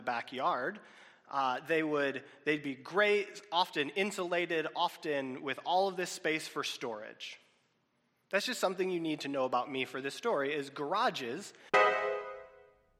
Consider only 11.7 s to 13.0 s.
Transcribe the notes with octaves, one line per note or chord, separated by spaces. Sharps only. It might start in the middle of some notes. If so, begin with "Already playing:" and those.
G#4 B4 C5 D#5 E5 F#5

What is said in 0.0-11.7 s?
backyard. Uh, they would they'd be great, often insulated, often with all of this space for storage. That's just something you need to know about me for this story is garages